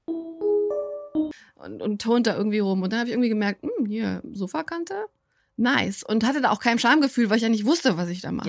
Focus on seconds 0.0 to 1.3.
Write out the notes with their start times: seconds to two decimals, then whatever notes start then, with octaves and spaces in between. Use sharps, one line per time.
0.08 E4
0.41 G#4
0.70 D5
1.15 D#4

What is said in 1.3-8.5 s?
und, und turnt da irgendwie rum. Und dann habe ich irgendwie gemerkt, hm, hier Sofakante, nice. Und hatte da auch kein Schamgefühl, weil ich ja nicht wusste, was ich da mache.